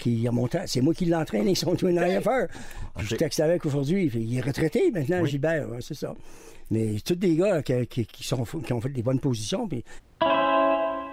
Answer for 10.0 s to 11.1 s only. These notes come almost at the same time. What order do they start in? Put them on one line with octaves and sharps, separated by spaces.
E4 C#4 C5 E5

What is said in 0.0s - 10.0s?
Qui c'est moi qui l'ai entraîné, son twin IFR. Je Ok. texte avec aujourd'hui. Il est retraité maintenant, Gilbert, ouais, c'est ça. Mais tous des gars qui, qui- qui sont, qui ont fait des bonnes positions, puis